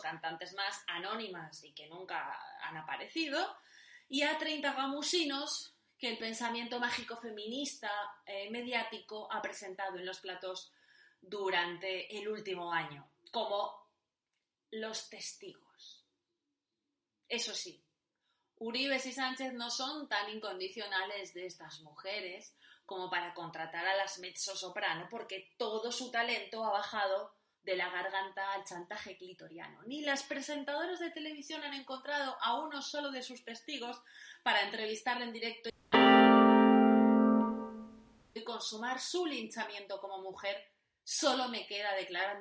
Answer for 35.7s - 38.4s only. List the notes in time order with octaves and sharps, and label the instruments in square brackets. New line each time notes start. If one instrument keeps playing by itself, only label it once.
[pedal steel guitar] A3 C4 G4 A#4 D5